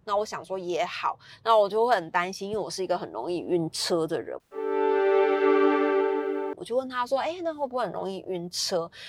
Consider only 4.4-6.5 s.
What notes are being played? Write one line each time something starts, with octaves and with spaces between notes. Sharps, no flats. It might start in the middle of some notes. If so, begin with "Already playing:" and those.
D4 G4 A4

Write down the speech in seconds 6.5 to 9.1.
我就问他说：“哎，那会不会很容易晕车？”